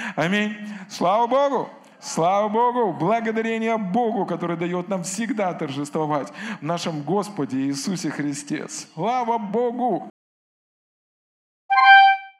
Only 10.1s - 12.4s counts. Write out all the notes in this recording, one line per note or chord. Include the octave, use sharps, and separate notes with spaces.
G5
C6
G5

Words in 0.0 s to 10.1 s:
Аминь. Слава Богу! Слава Богу! Благодарение Богу, который дает нам всегда торжествовать в нашем Господе Иисусе Христе. Слава Богу!